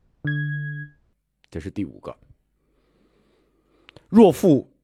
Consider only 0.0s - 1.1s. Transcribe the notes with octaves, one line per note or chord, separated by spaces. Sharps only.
D3 G#6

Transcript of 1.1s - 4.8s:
这是第五个。若复